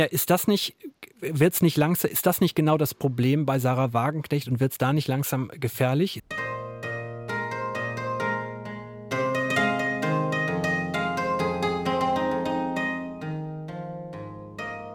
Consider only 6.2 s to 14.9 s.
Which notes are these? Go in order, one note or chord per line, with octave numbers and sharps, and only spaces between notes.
D#5
A#2 C5
A#2 D#5
G#3 A#4
C5
A#2 D#5
C5
G#3 A#4
G#3
C3 C5
D#5
D#5
G#3 F5
D#5
D#3 C5
D#5
F2
D#5
G#3 F5
C5
F2 G#4
G#4
G#3 C4
C4
D#4
F2
D#4
G#3 D#5
D#3
F3
G#2
A#3 D#5